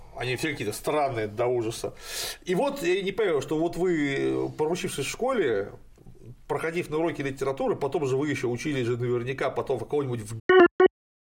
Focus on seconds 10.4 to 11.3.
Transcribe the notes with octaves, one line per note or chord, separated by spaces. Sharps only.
F#4
F4
F#4